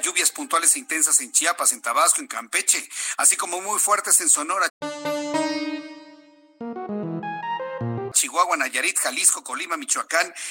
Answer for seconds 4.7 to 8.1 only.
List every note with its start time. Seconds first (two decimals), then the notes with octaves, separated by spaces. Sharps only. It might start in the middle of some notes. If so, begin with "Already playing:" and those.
4.82 D4
5.05 D4
5.34 D#4
6.61 A#3
6.76 F#4
6.89 G#3
7.03 E3
7.23 G#5
7.43 A#5
7.60 C5
7.81 A#2
7.97 G4